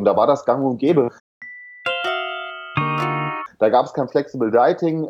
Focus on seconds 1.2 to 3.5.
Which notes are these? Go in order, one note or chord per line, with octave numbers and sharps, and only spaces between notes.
B6
C5 F5 F6 E7 G7
F#4 E5 D#6 C#7 F#7
D3 A#3 D#4 G4 C#6 D#6
D4 F4 F#4 E6 A6 C#7